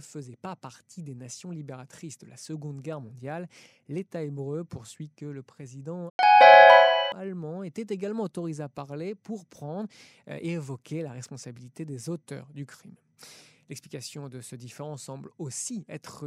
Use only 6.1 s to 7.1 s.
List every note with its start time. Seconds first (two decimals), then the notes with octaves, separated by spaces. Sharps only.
6.19 F#5 G#5
6.41 C5 C#5 E5 F#5 G#5
6.70 B5